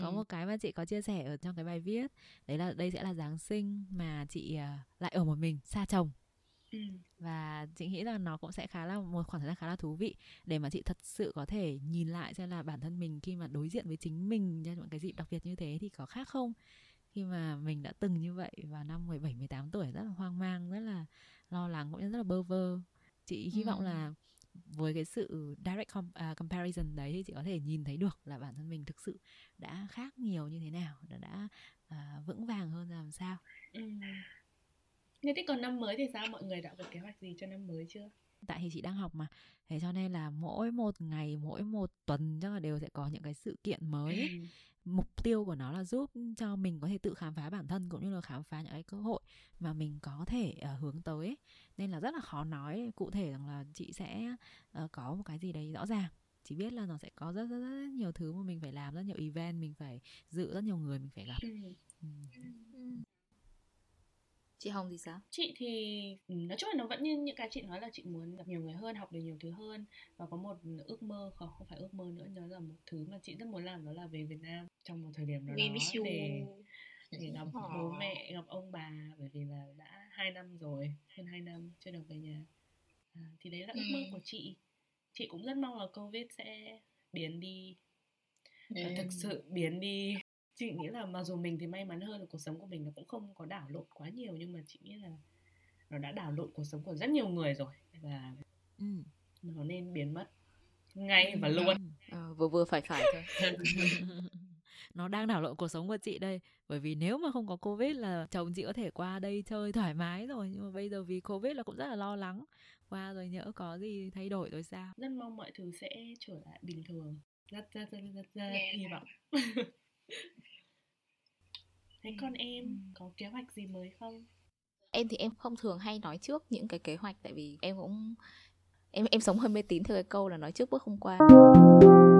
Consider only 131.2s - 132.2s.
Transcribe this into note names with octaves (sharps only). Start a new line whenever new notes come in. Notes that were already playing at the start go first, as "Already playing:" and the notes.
Already playing: D#4
C4
F3
G4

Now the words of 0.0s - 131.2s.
Có một cái mà chị có chia sẻ ở trong cái bài viết, đấy là đây sẽ là Giáng sinh mà chị ờ, lại ở một mình, xa chồng Ừm. và chị nghĩ là nó cũng sẽ khá là một khoảng thời gian khá là thú vị để mà chị thật sự có thể nhìn lại xem là bản thân mình khi mà đối diện với chính mình trong những cái dịp đặc biệt như thế thì có khác không khi mà mình đã từng như vậy vào năm 17 18 tuổi rất là hoang mang rất là lo lắng cũng như rất là bơ vơ chị hy vọng Ừ. là với cái sự direct com- à, comparison đấy thì chị có thể nhìn thấy được là bản thân mình thực sự đã khác nhiều như thế nào đã đã à, vững vàng hơn làm sao Ừm. Thế thì còn năm mới thì sao? Mọi người đã có kế hoạch gì cho năm mới chưa? tại thì chị đang học mà thế cho nên là mỗi một ngày mỗi một tuần chắc là đều sẽ có những cái sự kiện mới ấy. Mục tiêu của nó là giúp cho mình có thể tự khám phá bản thân cũng như là khám phá những cái cơ hội mà mình có thể ờ, hướng tới ấy. nên là rất là khó nói cụ thể rằng là chị sẽ ờ, có một cái gì đấy rõ ràng chỉ biết là nó sẽ có rất, rất rất nhiều thứ mà mình phải làm rất nhiều event mình phải dự rất nhiều người mình phải gặp Ừm. ừ. Ừ. Chị Hồng thì sao? Chị thì ừ, nói chung là nó vẫn như những cái chị nói là chị muốn gặp nhiều người hơn, học được nhiều thứ hơn và có một ước mơ không không phải ước mơ nữa, nó là một thứ mà chị rất muốn làm đó là về Việt Nam trong một thời điểm nào đó để để gặp Ờ. bố mẹ, gặp ông bà bởi vì là đã hai năm rồi, hơn hai năm chưa được về nhà. À, thì đấy là ước mơ Ừ. của chị. Chị cũng rất mong là Covid sẽ biến đi và Ừ. thực sự biến đi chị nghĩ là mặc dù mình thì may mắn hơn cuộc sống của mình nó cũng không có đảo lộn quá nhiều nhưng mà chị nghĩ là nó đã đảo lộn cuộc sống của rất nhiều người rồi và Ừ. nó nên biến mất ngay và luôn. Ờ, vừa vừa phải phải thôi. nó đang đảo lộn cuộc sống của chị đây bởi vì nếu mà không có covid là chồng chị có thể qua đây chơi thoải mái rồi nhưng mà bây giờ vì covid là cũng rất là lo lắng. Qua rồi nhỡ có gì thay đổi rồi sao? Rất mong mọi thứ sẽ trở lại bình thường. Rất rất rất rất, rất hy vọng thế con em có kế hoạch gì mới không em thì em không thường hay nói trước những cái kế hoạch tại vì em cũng em em sống hơi mê tín theo cái câu là nói trước bước không qua